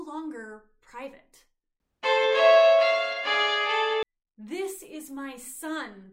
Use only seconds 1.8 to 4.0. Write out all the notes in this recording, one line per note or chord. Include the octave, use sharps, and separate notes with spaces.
A4 C5
C#5 E5
F5
G#4 D5
A4